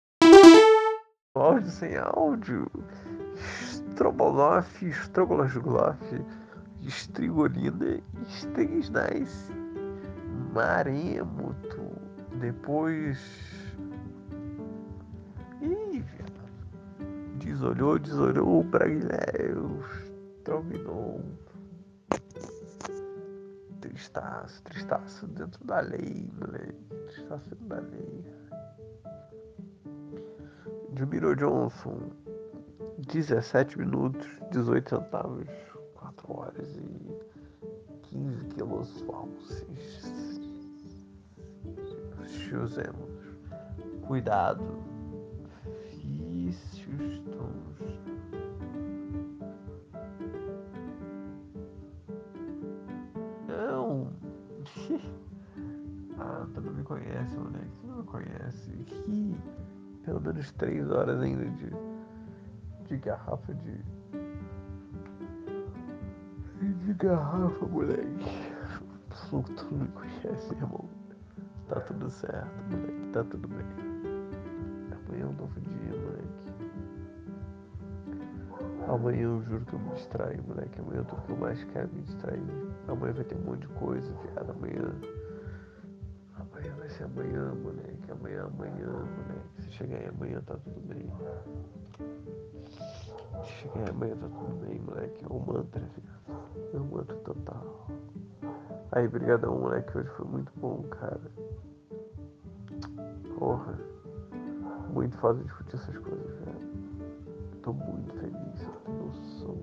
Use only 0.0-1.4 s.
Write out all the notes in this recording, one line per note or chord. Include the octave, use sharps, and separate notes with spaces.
E4
G4
E4
A4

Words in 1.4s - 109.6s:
áudio sem áudio. Strogonoff, Strogonoff, Estrigolina, Strignais, Maremoto. Depois. Ih, velho. Desolhou, desolhou, Braguilhéus, Trominou. Tristaço, tristaço dentro da lei, moleque. Tristaço dentro da lei. Jumiro Johnson, 17 minutos, 18 centavos, 4 horas e 15 quilos falsos. Chuzemos. Cuidado. Vícios tons. Não. ah, tu não me conhece, moleque. Tu não me conhece. Ih pelo menos três horas ainda de, de garrafa de. De garrafa, moleque. Tu me conhece, irmão. Tá tudo certo, moleque. Tá tudo bem. Amanhã é um novo dia, moleque. Amanhã eu juro que eu me distraio, moleque. Amanhã eu tô eu mais quero me distrair. Amanhã vai ter um monte de coisa, viado. Amanhã. Amanhã vai ser amanhã, moleque. Amanhã, amanhã, moleque. Se chegar aí amanhã tá tudo bem. Se chegar aí amanhã tá tudo bem, moleque. É um mantra, filho. É um mantra total. Aí, brigadão, moleque. Hoje foi muito bom, cara. Porra. Muito foda discutir essas coisas, velho. Tô muito feliz, você tem noção,